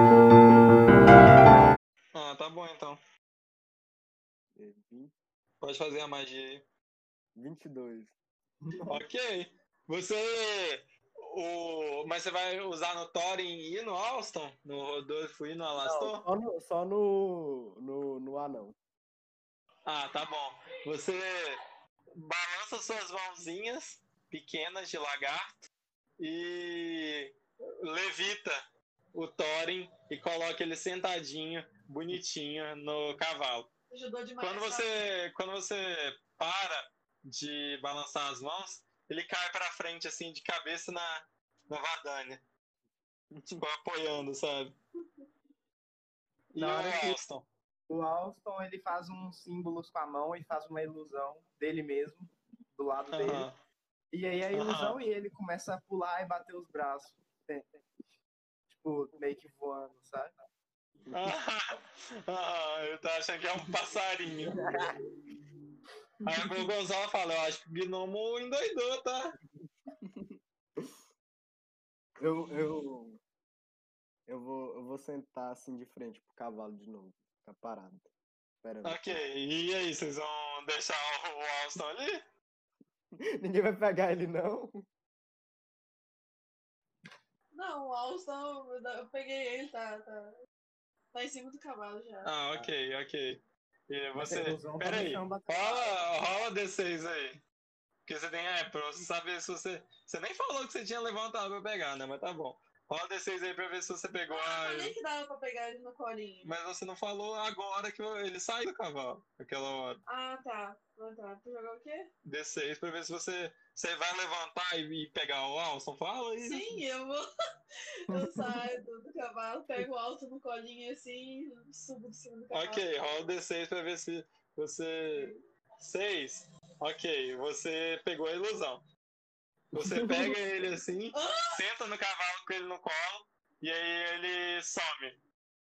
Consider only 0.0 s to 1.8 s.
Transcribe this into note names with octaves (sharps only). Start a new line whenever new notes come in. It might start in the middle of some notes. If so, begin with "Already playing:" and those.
Already playing: A#2 A5
A#3
A#2 A5
A#3
A#2
C2
C2 F5
E5
C2 F5
G5
D2 A5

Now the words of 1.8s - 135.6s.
Ah, tá bom então. É 20, Pode fazer a magia aí. 22. ok. Você. O... Mas você vai usar no Thorin e no Alston? No Rodolfo e no Alastor? Não, só no, só no, no, no anão. Ah, tá bom. Você balança suas mãozinhas pequenas de lagarto e levita o Thorin e coloca ele sentadinho, bonitinho, no cavalo. Ajudou demais. Quando você, quando você para de balançar as mãos, ele cai pra frente, assim, de cabeça na, na Vadania. Tipo, apoiando, sabe? E Na hora o Alston? O Alston ele faz uns símbolos com a mão e faz uma ilusão dele mesmo, do lado dele. E aí a ilusão e ele começa a pular e bater os braços. Tipo, meio que voando, sabe? Ah, ah, eu tô achando que é um passarinho. Aí o Gonzalo fala, eu acho que o gnomo endoidou, tá? Eu, eu, eu, vou, eu vou sentar assim de frente pro cavalo de novo. Ficar parado. Esperando. Ok, e aí, vocês vão deixar o Alston ali? Ninguém vai pegar ele, não? Não, o Alston, eu- eu peguei ele, tá, tá, tá em cima do cavalo já. Ah, ok, ok. E você. Tá Peraí, batendo. rola, rola D6 aí. Porque você tem. É, pra você saber se você. Você nem falou que você tinha levantado pra pegar, né? Mas tá bom. Rola D6 aí pra ver se você pegou Ah, a. nem que dava pra pegar ele no colinho. Mas você não falou agora que ele saiu do cavalo, aquela hora. Ah, tá. Ah, tá. Tu jogou o quê? D6 pra ver se você. Você vai levantar e, pegar o Alson? Fala aí. Sim, eu vou. Eu saio do, do cavalo, pego o alto no colinho assim e subo de cima do cavalo. Ok, rola o D6 pra ver se você. 6. Ok, você pegou a ilusão. Você pega ele assim, senta no cavalo com ele no colo, e aí ele some.